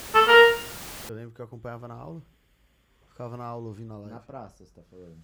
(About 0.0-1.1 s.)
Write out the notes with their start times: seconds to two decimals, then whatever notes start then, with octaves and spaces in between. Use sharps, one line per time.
0.15 A4
0.28 A#4